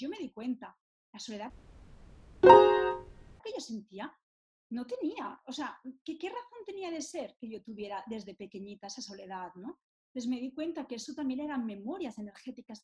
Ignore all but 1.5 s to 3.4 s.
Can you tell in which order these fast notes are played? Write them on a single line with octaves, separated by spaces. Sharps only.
F#4 C5 A#5 G#4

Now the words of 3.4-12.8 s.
que yo sentía no tenía, o sea, ¿qué, qué razón tenía de ser que yo tuviera desde pequeñita esa soledad, ¿no? Entonces me di cuenta que eso también eran memorias energéticas